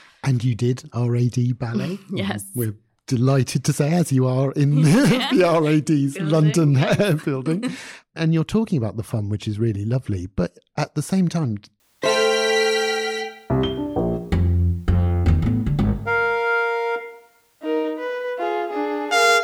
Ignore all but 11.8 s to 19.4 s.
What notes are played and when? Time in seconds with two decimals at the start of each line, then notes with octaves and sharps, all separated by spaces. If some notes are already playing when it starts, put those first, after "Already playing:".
12.03 A3 C5 G5 F6 B6
13.50 C2
13.63 G7
13.77 D4
13.96 A#1
14.32 F2
14.88 F2
15.26 E2 D#3
15.42 A2 B3
15.66 D3
15.79 G#1
16.06 A#4 F5
17.62 D#4 A#4
17.99 B4
18.39 F4 G#4
18.70 D4 G#4
19.12 G#4 A#4 F5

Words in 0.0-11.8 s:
And you did rad ballet? Yes. We're delighted to say as you are in the rad's building. london building. And you're talking about the fun which is really lovely. But at the same time